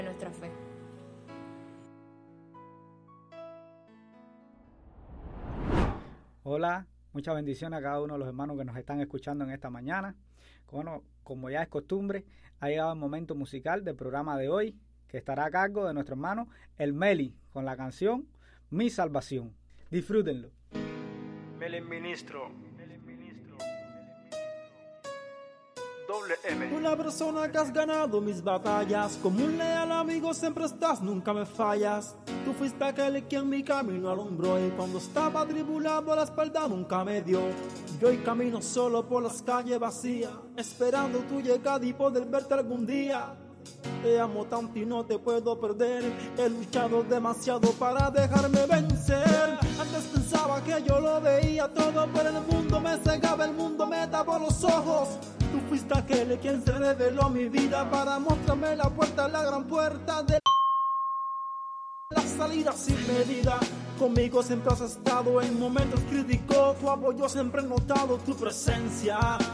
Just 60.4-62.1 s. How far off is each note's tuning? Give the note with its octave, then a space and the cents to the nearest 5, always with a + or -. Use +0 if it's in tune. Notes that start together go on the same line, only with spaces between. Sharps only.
C6 +45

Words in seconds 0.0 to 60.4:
nuestra fe. Hola, muchas bendiciones a cada uno de los hermanos que nos están escuchando en esta mañana. Bueno, como ya es costumbre, ha llegado el momento musical del programa de hoy, que estará a cargo de nuestro hermano El Meli, con la canción Mi Salvación. Disfrútenlo. Meli Ministro. Doble M. Una persona que has ganado mis batallas, como un leal amigo siempre estás, nunca me fallas. Tú fuiste aquel quien mi camino alumbró y cuando estaba tribulado la espalda nunca me dio. Yo hoy camino solo por las calles vacías, esperando tu llegada y poder verte algún día. Te amo tanto y no te puedo perder. He luchado demasiado para dejarme vencer. Antes pensaba que yo lo veía todo, pero el mundo me cegaba, el mundo me tapó los ojos. Fuiste aquel quien se reveló mi vida para mostrarme la puerta, la gran puerta de